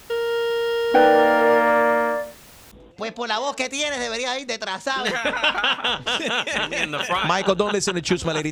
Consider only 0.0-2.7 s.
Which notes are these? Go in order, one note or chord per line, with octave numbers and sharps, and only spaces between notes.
A#4
A#3 D#4 B4 D5 G5